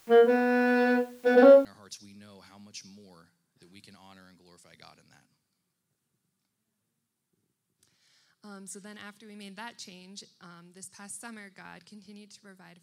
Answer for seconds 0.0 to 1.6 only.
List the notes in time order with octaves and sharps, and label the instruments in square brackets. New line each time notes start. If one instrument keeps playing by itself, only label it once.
[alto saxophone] A#3
B3
B3
B3
C#4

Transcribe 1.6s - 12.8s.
our hearts, we know how much more that we can honor and glorify God in that. Um, so then, after we made that change, um, this past summer, God continued to provide